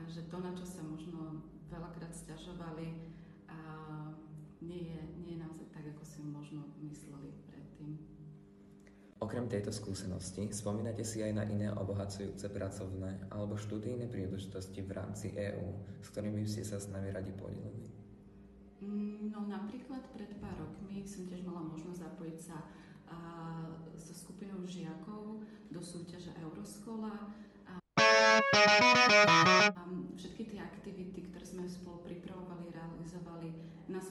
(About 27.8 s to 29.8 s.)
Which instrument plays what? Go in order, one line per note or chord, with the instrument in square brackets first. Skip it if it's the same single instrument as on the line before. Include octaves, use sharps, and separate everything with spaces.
[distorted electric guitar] A3 [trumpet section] C#5
[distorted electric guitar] G#3 [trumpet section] D#5
[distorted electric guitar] G#3
B3
B3
G#3
E3
F#3
G#3